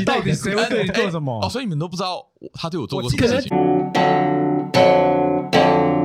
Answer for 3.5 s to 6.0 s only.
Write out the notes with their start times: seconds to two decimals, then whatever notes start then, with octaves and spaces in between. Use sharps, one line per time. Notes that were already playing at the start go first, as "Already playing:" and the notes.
Already playing: F2 D3 F#3
3.95 F2 D3 F#3
4.74 F2 D3 F#3
5.53 F2 D3 F#3